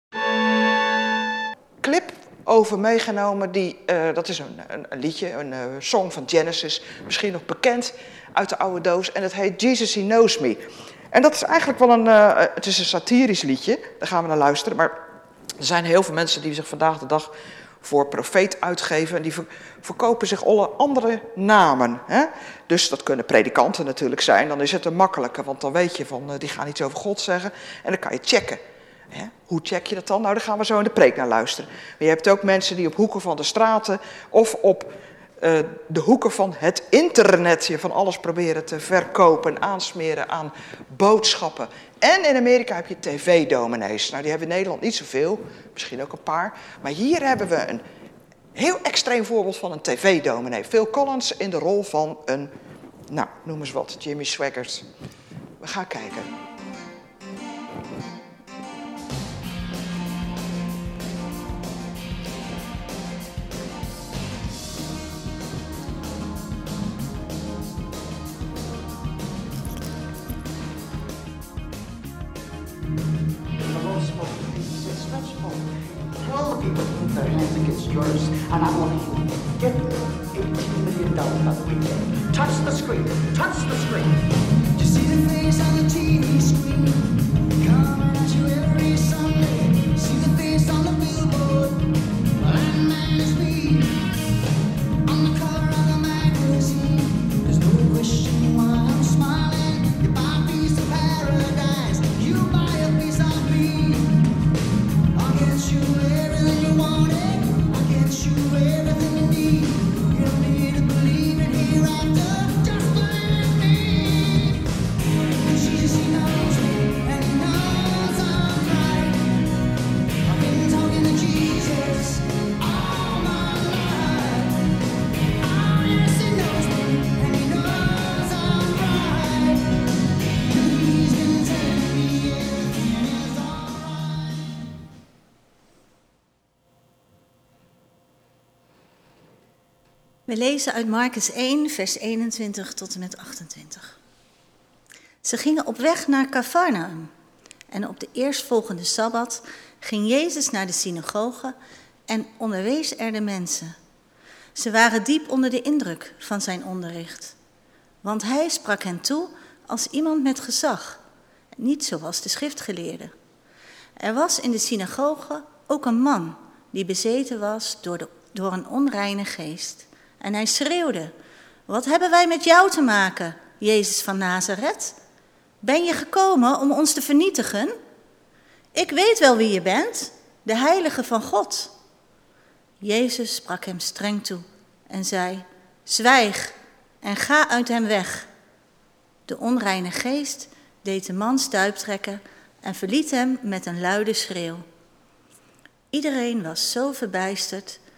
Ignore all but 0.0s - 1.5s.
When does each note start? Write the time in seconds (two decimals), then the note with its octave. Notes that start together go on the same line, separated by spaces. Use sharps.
0.15 A3 B4 C#5 A5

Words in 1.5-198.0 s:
clip over meegenomen, die, eh, dat is een, een, liedje, een eh, song van Genesis, misschien nog bekend uit de oude doos, en het heet Jesus He Knows Me. En dat is eigenlijk wel een, eh, het is een satirisch liedje, daar gaan we naar luisteren, maar er zijn heel veel mensen die zich vandaag de dag voor profeet uitgeven. En die ver- verkopen zich alle andere namen. Hè? Dus dat kunnen predikanten natuurlijk zijn. Dan is het een makkelijke, want dan weet je van eh, die gaan iets over God zeggen. En dan kan je checken. Hè? Hoe check je dat dan? Nou, daar gaan we zo in de preek naar luisteren. Maar je hebt ook mensen die op hoeken van de straten of op eh, de hoeken van het internet je van alles proberen te verkopen en aansmeren aan boodschappen. En in Amerika heb je tv-dominees. Nou, die hebben we in Nederland niet zoveel, misschien ook een paar. Maar hier hebben we een heel extreem voorbeeld van een tv-dominee. Phil Collins in de rol van een, nou, noem eens wat, Jimmy Swaggart. We gaan kijken. Lezen uit Marcus 1, vers 21 tot en met 28. Ze gingen op weg naar Cafarnaum. En op de eerstvolgende sabbat ging Jezus naar de synagoge en onderwees er de mensen. Ze waren diep onder de indruk van zijn onderricht. Want hij sprak hen toe als iemand met gezag, niet zoals de schriftgeleerden. Er was in de synagoge ook een man die bezeten was door, de, door een onreine geest. En hij schreeuwde: Wat hebben wij met jou te maken, Jezus van Nazareth? Ben je gekomen om ons te vernietigen? Ik weet wel wie je bent, de heilige van God. Jezus sprak hem streng toe en zei: Zwijg en ga uit hem weg. De onreine geest deed de man stuiptrekken en verliet hem met een luide schreeuw. Iedereen was zo verbijsterd